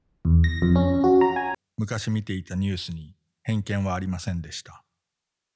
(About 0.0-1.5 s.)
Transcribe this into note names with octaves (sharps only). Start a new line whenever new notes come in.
E2
A#6
F2
C#4
F#4
A#5
G#5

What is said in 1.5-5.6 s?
昔見ていたニュースに偏見はありませんでした。